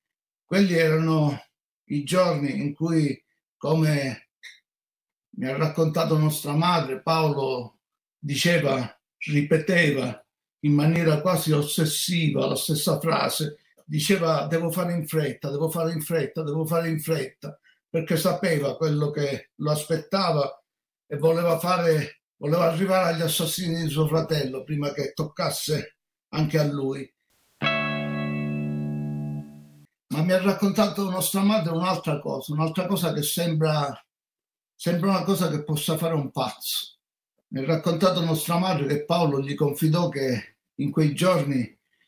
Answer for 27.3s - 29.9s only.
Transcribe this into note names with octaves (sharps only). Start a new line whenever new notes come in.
D2 C#5 E5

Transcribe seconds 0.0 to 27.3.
Quelli erano i giorni in cui, come mi ha raccontato nostra madre, Paolo diceva, ripeteva in maniera quasi ossessiva la stessa frase, diceva devo fare in fretta, devo fare in fretta, devo fare in fretta, perché sapeva quello che lo aspettava e voleva fare, voleva arrivare agli assassini di suo fratello prima che toccasse anche a lui.